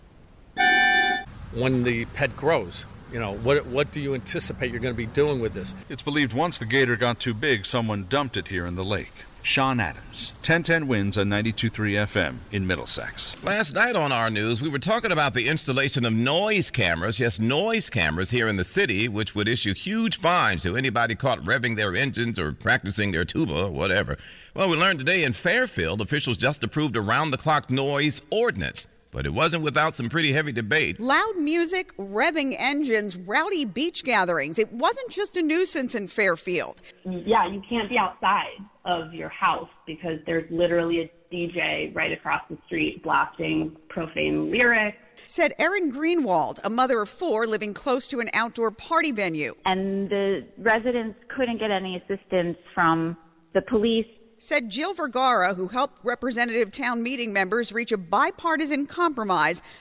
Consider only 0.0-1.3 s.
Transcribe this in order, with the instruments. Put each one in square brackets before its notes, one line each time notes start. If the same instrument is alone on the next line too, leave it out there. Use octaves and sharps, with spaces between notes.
[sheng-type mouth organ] F#5 G5 [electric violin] A6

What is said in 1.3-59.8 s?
when the pet grows. You know, what, what do you anticipate you're going to be doing with this? It's believed once the gator got too big, someone dumped it here in the lake. Sean Adams, 1010 wins on 92.3 FM in Middlesex. Last night on our news, we were talking about the installation of noise cameras, yes, noise cameras here in the city, which would issue huge fines to anybody caught revving their engines or practicing their tuba or whatever. Well, we learned today in Fairfield, officials just approved a round the clock noise ordinance. But it wasn't without some pretty heavy debate. Loud music, revving engines, rowdy beach gatherings. It wasn't just a nuisance in Fairfield. Yeah, you can't be outside of your house because there's literally a DJ right across the street blasting profane lyrics. Said Erin Greenwald, a mother of four living close to an outdoor party venue. And the residents couldn't get any assistance from the police said Jill Vergara, who helped representative town meeting members reach a bipartisan compromise